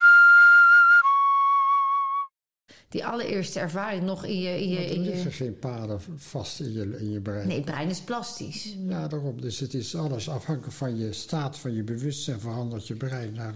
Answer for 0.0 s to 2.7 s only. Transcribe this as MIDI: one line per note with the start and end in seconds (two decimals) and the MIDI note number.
0.02 1.01 89
1.03 2.22 85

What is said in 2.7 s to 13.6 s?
die allereerste ervaring nog in je. In je, er in liggen je... geen paden vast in je, in je brein. Nee, het brein is plastisch. Ja, daarom. Dus het is alles afhankelijk van je staat, van je bewustzijn, verandert je brein naar